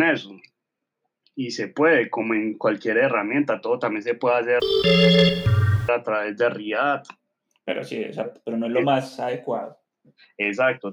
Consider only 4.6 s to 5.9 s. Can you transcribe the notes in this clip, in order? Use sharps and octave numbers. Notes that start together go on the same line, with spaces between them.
G4 A4
F3 G#4 A4 C#5
G2 A#2